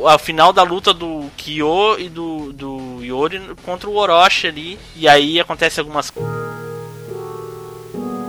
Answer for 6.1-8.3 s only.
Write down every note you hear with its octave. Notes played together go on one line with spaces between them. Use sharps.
A#2 D#3 G#4 A#4
F#4 G4 A4
G3 A#3 B3 G#4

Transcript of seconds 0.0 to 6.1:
o a final da luta do Kyo e do, do Yori contra o Orochi ali. E aí acontece algumas